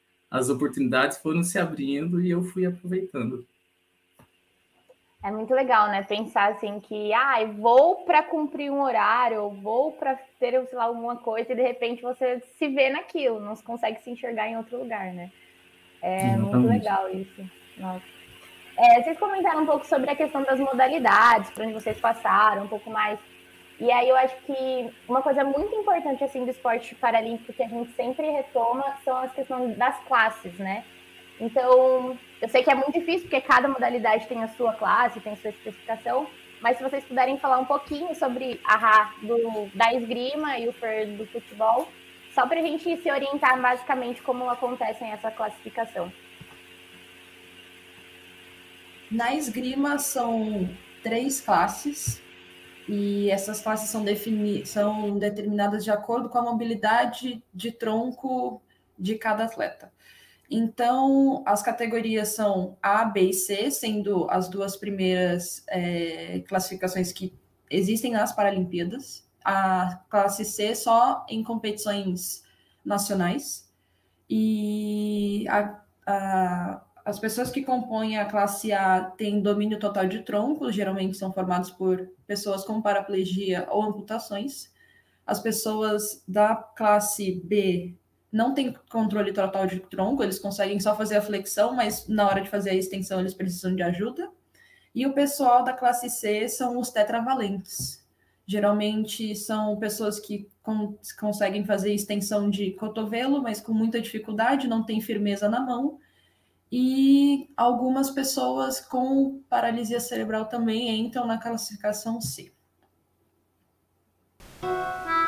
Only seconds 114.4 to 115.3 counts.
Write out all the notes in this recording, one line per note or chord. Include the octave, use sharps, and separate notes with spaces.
F#4 C5 E5
E4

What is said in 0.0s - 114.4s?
as oportunidades foram se abrindo e eu fui aproveitando. É muito legal, né? Pensar assim que, ah, vou para cumprir um horário, ou vou para ter, sei lá, alguma coisa, e de repente você se vê naquilo, não consegue se enxergar em outro lugar, né? É Exatamente. muito legal isso. Nossa. É, vocês comentaram um pouco sobre a questão das modalidades, para onde vocês passaram, um pouco mais. E aí eu acho que uma coisa muito importante assim do esporte paralímpico que a gente sempre retoma são as questões das classes, né? Então, eu sei que é muito difícil, porque cada modalidade tem a sua classe, tem a sua especificação, mas se vocês puderem falar um pouquinho sobre a Rá do, da esgrima e o Fer do futebol, só para a gente se orientar basicamente como acontece essa classificação. Na esgrima são três classes, e essas classes são, defini são determinadas de acordo com a mobilidade de tronco de cada atleta. Então, as categorias são A, B e C, sendo as duas primeiras é, classificações que existem nas Paralimpíadas. A classe C só em competições nacionais. E a, a, as pessoas que compõem a classe A têm domínio total de tronco, geralmente são formados por pessoas com paraplegia ou amputações. As pessoas da classe B não tem controle total de tronco, eles conseguem só fazer a flexão, mas na hora de fazer a extensão eles precisam de ajuda. E o pessoal da classe C são os tetravalentes. Geralmente são pessoas que con conseguem fazer extensão de cotovelo, mas com muita dificuldade, não tem firmeza na mão. E algumas pessoas com paralisia cerebral também entram na classificação C.